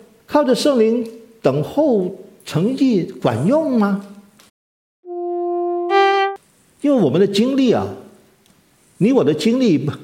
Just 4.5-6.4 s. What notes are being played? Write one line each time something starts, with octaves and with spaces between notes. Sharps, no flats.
F4
G4